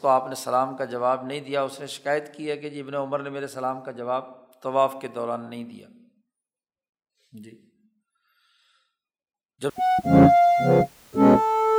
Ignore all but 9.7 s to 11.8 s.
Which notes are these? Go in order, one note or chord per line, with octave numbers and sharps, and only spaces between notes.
F#5
F#2 D3 F3 G#3 C#4 F5
C#3 F3 B3
B2 G#3 C#4 A4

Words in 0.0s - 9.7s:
کو آپ نے سلام کا جواب نہیں دیا، اس نے شکایت کی ہے کہ جی ابن عمر نے میرے سلام کا جواب طواف کے دوران نہیں دیا۔ جی۔ جب